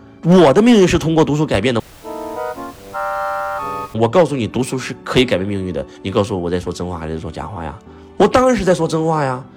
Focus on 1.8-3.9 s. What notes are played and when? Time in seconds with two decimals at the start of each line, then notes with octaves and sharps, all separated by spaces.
2.04 A#3 D#4 E4 A4
2.36 A#4 B4 D#5 F#5 B5
2.56 A#3 C#4 F4
2.72 G2
2.94 D5 G5 A#5 C6 E6 F6
3.58 G2 C#3 A5 C#6 D#6